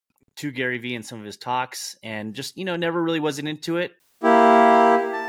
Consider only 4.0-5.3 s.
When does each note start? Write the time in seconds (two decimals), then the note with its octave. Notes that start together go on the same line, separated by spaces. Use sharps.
4.23 A#3 E4 G4
5.13 A5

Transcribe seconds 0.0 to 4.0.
to Gary Vee and some of his talks, and just you know never really wasn't into it.